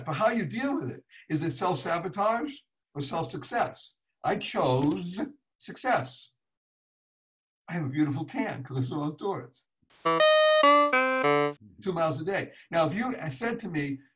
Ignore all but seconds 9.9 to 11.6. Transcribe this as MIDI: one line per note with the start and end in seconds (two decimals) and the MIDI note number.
10.05 10.20 52
10.20 10.62 75
10.63 10.87 62
10.93 11.23 60
11.24 11.47 50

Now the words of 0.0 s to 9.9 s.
But how you deal with it is it self sabotage or self success? I chose success. I have a beautiful tan because I swim outdoors,